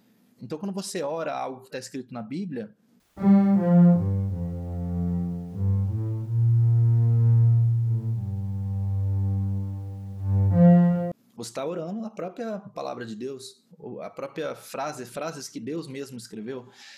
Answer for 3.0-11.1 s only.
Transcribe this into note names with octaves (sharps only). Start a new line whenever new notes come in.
G3
F3
G2
F2
G2
A2
A#2
A2
G2
G2
F3